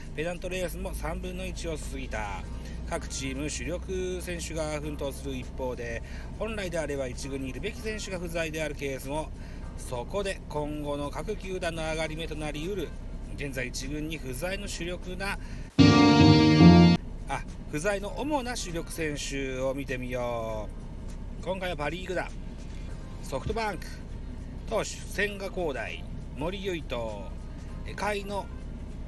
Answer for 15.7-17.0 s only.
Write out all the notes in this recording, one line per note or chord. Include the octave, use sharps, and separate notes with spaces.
D2 D3 A#3
D#2 D#3
F2 F3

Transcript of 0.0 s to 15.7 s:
ペナントレースも3分の1を過ぎた。各チーム主力選手が奮闘する一方で 本来であれば1軍にいるべき選手が不在であるケースも そこで今後の各球団の上がり目となりうる 現在1軍に不在の主力な